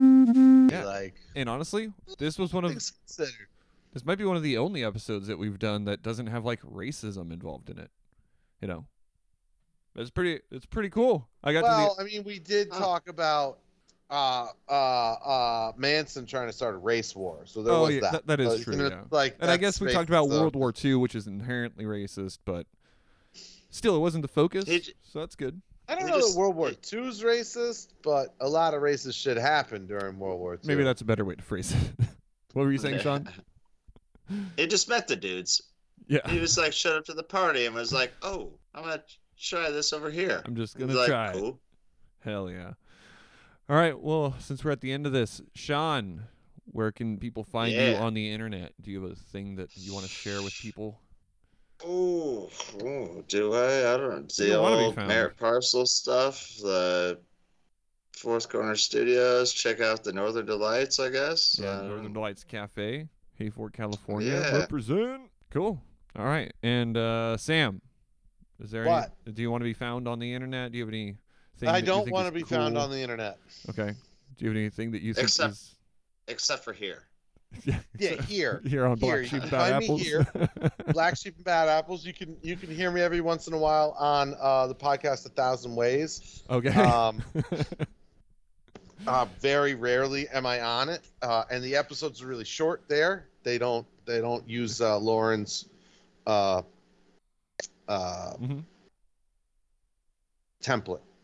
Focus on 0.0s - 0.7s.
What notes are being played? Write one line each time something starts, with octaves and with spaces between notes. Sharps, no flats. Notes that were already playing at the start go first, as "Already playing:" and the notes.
Already playing: C4
A#3
C4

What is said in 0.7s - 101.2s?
Yeah. Like, and honestly, this was one of. considered. This might be one of the only episodes that we've done that doesn't have like racism involved in it. You know. It's pretty. It's pretty cool. I got Well, to I mean, we did Huh. talk about uh, uh, uh, Manson trying to start a race war. So there Oh, was yeah, that. that- that is So, true, you know, yeah. Like. And I guess we talked about basically- World War II, which is inherently racist, but still, it wasn't the focus. He j- so that's good. I don't They know just- that World War it- II's racist, but a lot of racist shit happened during World War II. Maybe that's a better way to phrase it. what were you saying, Shawn? He just met the dudes. Yeah. He was like, showed up to the party and was like, "Oh, I'm gonna try this over here." I'm just gonna try. it. cool. Hell yeah. All right. Well, since we're at the end of this, Shawn, where can people find you on the internet? Do you have a thing that you want to share with people? Oh, oh, do I? I don't know. You The don't wanna old found. merit parcel stuff, the Fourth Corner Studios. Check out the Northern Delights, I guess. Yeah, Um, Northern Delights Cafe, Hayfork, California. Yeah. Represent. Cool. All right. And uh, Sam, is there What? any? Do you want to be found on the internet? Do you have any? Thing I don't want to be found on the internet. Okay. Do you have anything that you think Except- is? except for here. yeah. Yeah, here. Here on Black you Sheep can Bad Apples. here. Black Sheep and Bad Apples. You can you can hear me every once in a while on uh, the podcast A Thousand Ways. okay. Um, uh, very rarely am I on it, uh, and the episodes are really short. There, they don't they don't use uh, Loren's uh, uh, Mhm. template.